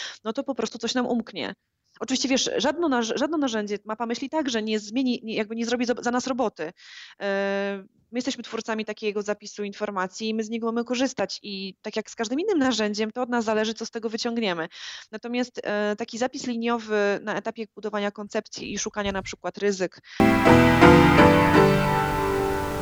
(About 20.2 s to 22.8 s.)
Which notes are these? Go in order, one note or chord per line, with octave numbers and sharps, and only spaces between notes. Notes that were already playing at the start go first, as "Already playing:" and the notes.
Already playing: A2 G3 C4 E4
E2 B2 B3 E4
E2 D3 F3 B3 F4
G2 E3 B3 D4 A4
D3 G3 D4 A4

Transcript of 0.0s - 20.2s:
no to po prostu coś nam umknie. Oczywiście wiesz, żadne, żadne narzędzie, mapa myśli także nie zmieni, jakby nie zrobi za nas roboty. My jesteśmy twórcami takiego zapisu informacji i my z niego mamy korzystać i tak jak z każdym innym narzędziem, to od nas zależy, co z tego wyciągniemy. Natomiast e, taki zapis liniowy na etapie budowania koncepcji i szukania na przykład ryzyk,